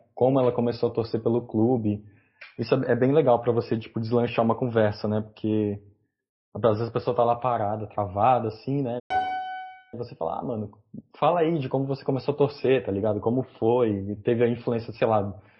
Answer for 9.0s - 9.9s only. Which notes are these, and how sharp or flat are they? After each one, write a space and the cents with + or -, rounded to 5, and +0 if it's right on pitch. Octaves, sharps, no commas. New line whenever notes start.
F#5 +20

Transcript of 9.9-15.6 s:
E você fala, ah, mano, fala aí de como você começou a torcer, tá ligado? Como foi? Teve a influência, sei lá,